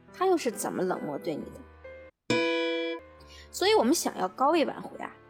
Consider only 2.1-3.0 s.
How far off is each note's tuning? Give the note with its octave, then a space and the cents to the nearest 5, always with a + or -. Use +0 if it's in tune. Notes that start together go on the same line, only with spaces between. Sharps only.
E4 +25 B4 +0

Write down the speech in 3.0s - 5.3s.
所以，我们想要高位挽回啊，